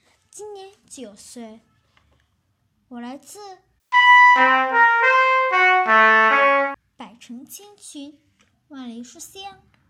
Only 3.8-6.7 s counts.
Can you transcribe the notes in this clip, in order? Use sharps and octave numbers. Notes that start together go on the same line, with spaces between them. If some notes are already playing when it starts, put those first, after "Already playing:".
B5
C4
A#4
C5
F#4
A3
C#4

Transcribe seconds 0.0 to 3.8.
今年九岁，我来自